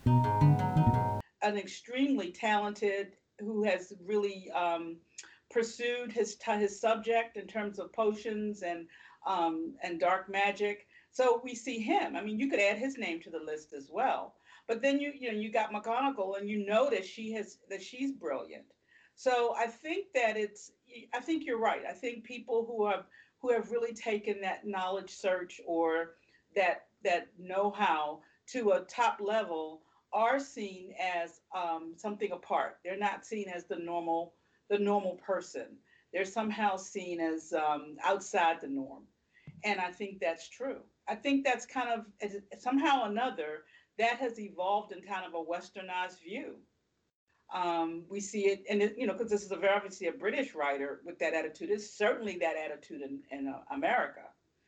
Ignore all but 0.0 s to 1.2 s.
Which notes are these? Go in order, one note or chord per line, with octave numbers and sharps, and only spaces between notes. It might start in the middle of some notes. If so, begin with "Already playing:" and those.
B2 D#4
G#2
D3 B3
F#3
D#3 D#4
A#2
G#2 B2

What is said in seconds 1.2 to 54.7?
an extremely talented who has really um, pursued his his subject in terms of potions and um, and dark magic. So we see him. I mean, you could add his name to the list as well. But then you you know you got McGonagall and you know that she has that she's brilliant. So I think that it's I think you're right. I think people who have who have really taken that knowledge search or that that know-how to a top level are seen as um, something apart. They're not seen as the normal the normal person. They're somehow seen as um, outside the norm, and I think that's true. I think that's kind of somehow another that has evolved in kind of a westernized view. Um, we see it, and it, you know, because this is a very obviously a British writer with that attitude. It's certainly that attitude in, in uh, America